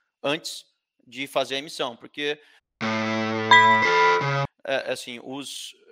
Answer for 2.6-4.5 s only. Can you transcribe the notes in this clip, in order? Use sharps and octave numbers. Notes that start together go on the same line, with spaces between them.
A2
B5 B6
A4 C5
C#3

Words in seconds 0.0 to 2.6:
antes de fazer a emissão, porque